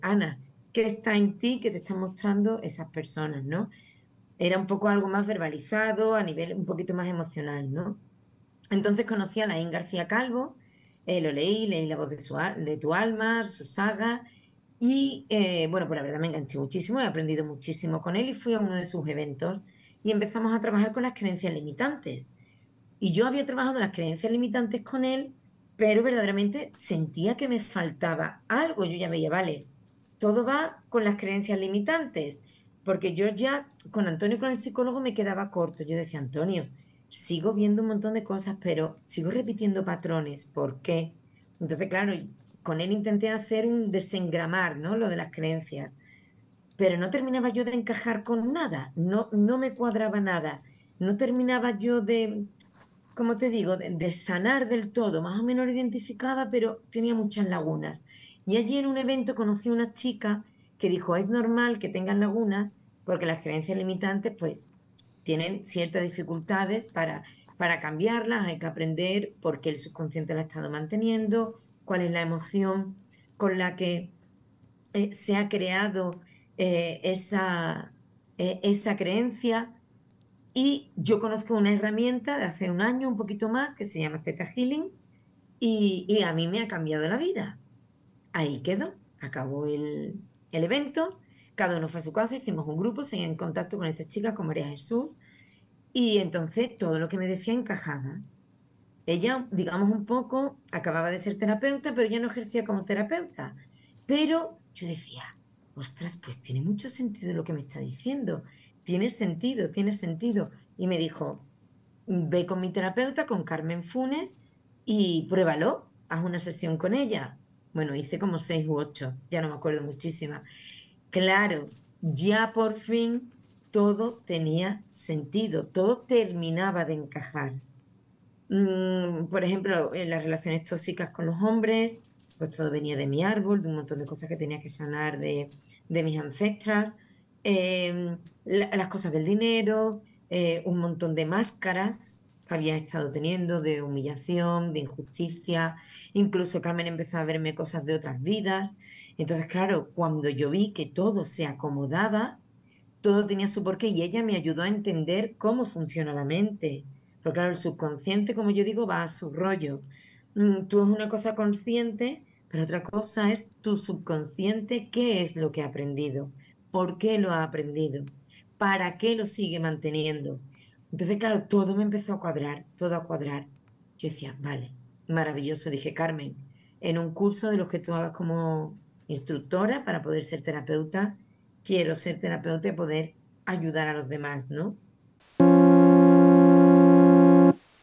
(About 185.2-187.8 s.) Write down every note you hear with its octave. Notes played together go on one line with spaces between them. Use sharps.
F3 C#4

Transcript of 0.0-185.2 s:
Ana, ¿qué está en ti que te están mostrando esas personas, ¿no? Era un poco algo más verbalizado, a nivel un poquito más emocional, ¿no? Entonces conocí a Laín García Calvo, eh, lo leí, leí La voz de, su, de tu alma, su saga, y eh, bueno, pues la verdad me enganché muchísimo, he aprendido muchísimo con él y fui a uno de sus eventos y empezamos a trabajar con las creencias limitantes. Y yo había trabajado las creencias limitantes con él, pero verdaderamente sentía que me faltaba algo. Yo ya veía, vale, todo va con las creencias limitantes, porque yo ya con Antonio, con el psicólogo, me quedaba corto. Yo decía, Antonio, sigo viendo un montón de cosas, pero sigo repitiendo patrones. ¿Por qué? Entonces, claro, con él intenté hacer un desengramar, ¿no? Lo de las creencias. Pero no terminaba yo de encajar con nada, no, no me cuadraba nada, no terminaba yo de, como te digo, de, sanar del todo, más o menos lo identificaba, pero tenía muchas lagunas. Y allí en un evento conocí a una chica que dijo, es normal que tengan lagunas, porque las creencias limitantes, pues, tienen ciertas dificultades para, para cambiarlas, hay que aprender por qué el subconsciente la ha estado manteniendo, cuál es la emoción con la que eh, se ha creado eh, esa, eh, esa creencia. Y yo conozco una herramienta de hace un año, un poquito más, que se llama Z Healing, y, a mí me ha cambiado la vida. Ahí quedó, acabó el, el evento, cada uno fue a su casa, hicimos un grupo, seguí en contacto con esta chica, con María Jesús, y entonces todo lo que me decía encajaba. Ella, digamos un poco, acababa de ser terapeuta, pero ya no ejercía como terapeuta. Pero yo decía, ostras, pues tiene mucho sentido lo que me está diciendo. Tiene sentido, tiene sentido. Y me dijo, ve con mi terapeuta, con Carmen Funes, y pruébalo, haz una sesión con ella. Bueno, hice como seis u ocho, ya no me acuerdo muchísima. Claro, ya por fin todo tenía sentido, todo terminaba de encajar. Mm, por ejemplo, en las relaciones tóxicas con los hombres, pues todo venía de mi árbol, de un montón de cosas que tenía que sanar de, mis ancestras, em, las cosas del dinero, eh, un montón de máscaras había estado teniendo de humillación, de injusticia, incluso Carmen empezó a verme cosas de otras vidas. Entonces, claro, cuando yo vi que todo se acomodaba, todo tenía su porqué y ella me ayudó a entender cómo funciona la mente pero claro, el subconsciente, como yo digo, va a su rollo. Mm, tú es una cosa consciente, pero otra cosa es tu subconsciente, qué es lo que ha aprendido, por qué lo ha aprendido, para qué lo sigue manteniendo. Entonces, claro, todo me empezó a cuadrar, todo a cuadrar. Yo decía, vale, maravilloso, dije, Carmen, en un curso de los que tú hagas como instructora para poder ser terapeuta, quiero ser terapeuta y poder ayudar a los demás, ¿no?